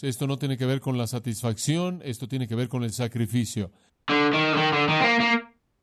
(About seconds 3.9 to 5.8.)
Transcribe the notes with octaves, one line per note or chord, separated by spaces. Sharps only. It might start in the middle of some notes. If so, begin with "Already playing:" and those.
D3
D#3
D3
D#3
D3
D#3
C4
A#3
A#3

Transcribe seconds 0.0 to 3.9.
Esto no tiene que ver con la satisfacción, esto tiene que ver con el sacrificio.